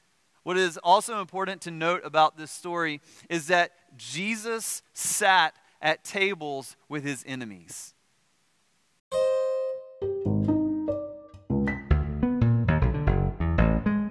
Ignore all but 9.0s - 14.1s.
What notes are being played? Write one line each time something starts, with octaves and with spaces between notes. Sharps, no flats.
C5 D#5
G4
G#1
D#4
D5
C#2
B6
D2
D2
B3
A#2
D#2
B1
D3
F#1
E2
A1
G#3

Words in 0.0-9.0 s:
What is also important to note about this story is that Jesus sat at tables with his enemies.